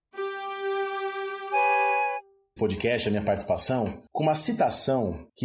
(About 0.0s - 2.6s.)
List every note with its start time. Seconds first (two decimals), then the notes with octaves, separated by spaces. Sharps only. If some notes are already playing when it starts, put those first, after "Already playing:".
0.16 G4
1.53 B4 C#5 G#5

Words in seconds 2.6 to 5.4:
podcast, a minha participação, com uma citação que